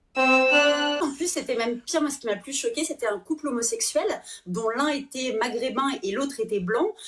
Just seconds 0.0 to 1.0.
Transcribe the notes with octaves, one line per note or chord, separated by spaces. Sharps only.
C4 E6
D4 F#6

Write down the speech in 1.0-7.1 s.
En plus, c'était même pire. Moi, ce qui m'a le plus choqué, c'était un couple homosexuel dont l'un était maghrébin et l'autre était blanc.